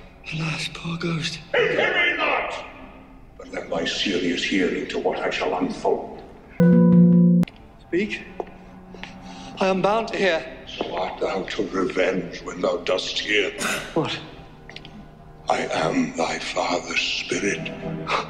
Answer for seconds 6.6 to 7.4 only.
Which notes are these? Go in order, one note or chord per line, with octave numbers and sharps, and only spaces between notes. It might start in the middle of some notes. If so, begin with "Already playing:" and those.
Already playing: F3 B4
A#3
F3
A#3